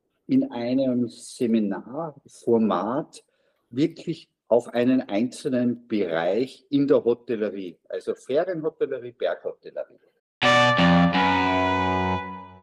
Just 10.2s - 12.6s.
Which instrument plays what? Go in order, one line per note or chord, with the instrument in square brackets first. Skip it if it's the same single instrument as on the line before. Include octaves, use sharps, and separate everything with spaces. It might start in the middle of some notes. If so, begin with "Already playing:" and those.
[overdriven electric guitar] B2 [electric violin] D5
[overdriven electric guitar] F2 [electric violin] D5
[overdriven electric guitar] F#2 [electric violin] B4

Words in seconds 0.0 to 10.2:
in einem Seminarformat wirklich auf einen einzelnen Bereich in der Hotellerie, also Ferienhotellerie, Berghotellerie.